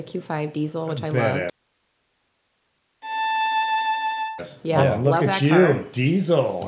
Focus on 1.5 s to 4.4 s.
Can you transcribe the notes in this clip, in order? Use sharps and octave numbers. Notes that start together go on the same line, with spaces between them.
A5